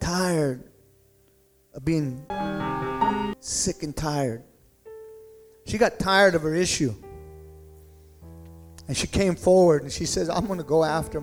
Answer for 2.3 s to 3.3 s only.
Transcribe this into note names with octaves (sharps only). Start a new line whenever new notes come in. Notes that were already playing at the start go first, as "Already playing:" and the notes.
Already playing: G3 G#5
D#3
C3
C3
G#3 A#5